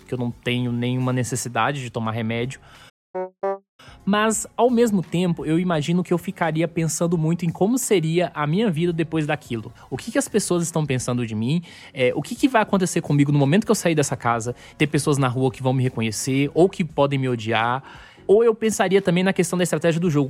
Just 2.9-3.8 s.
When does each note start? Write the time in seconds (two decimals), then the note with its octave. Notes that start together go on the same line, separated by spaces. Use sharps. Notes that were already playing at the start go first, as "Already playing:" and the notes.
3.14 F#3
3.43 G3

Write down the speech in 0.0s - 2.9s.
que eu não tenho nenhuma necessidade de tomar remédio.